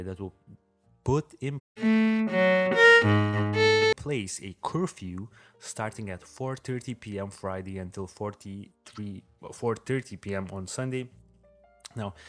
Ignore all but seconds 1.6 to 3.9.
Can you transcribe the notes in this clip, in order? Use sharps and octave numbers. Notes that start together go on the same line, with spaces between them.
A3
F#3
A#4
G#2
A4